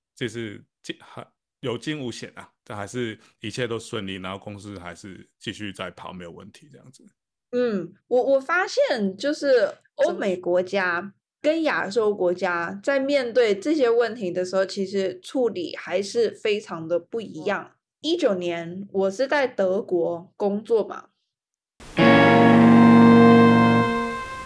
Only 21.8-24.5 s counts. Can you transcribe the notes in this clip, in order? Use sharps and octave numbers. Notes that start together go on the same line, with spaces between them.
A#2 E3 A#3 C#4 C#5
C5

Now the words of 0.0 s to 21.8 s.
就是这还。有惊无险啊，但还是一切都顺利，然后公司还是继续在跑，没有问题这样子。嗯，我我发现就是欧美国家跟亚洲国家在面对这些问题的时候，其实处理还是非常的不一样。一九年我是在德国工作嘛，